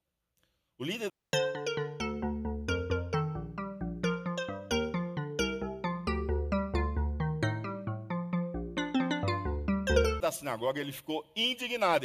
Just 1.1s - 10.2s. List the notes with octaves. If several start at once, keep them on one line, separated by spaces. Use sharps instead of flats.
D3 C5
D3
A#4
D3
D2 A4
D2
D2
F2 A#4
F2 A#4
D#3 A4
A#1
G3
A#1
F3 A#4
F3
C5
G2
D#2 A#4
F3
D3
C2 A#4
C2
F3
D2 G4
D2
G3
D2 F4
D2
D#3
A2 D#4
G3
A2
F3
F3
A#1
F3 D4
C4
F3
D4
G2 F4
D2
G3
D2 C5
A#4
A4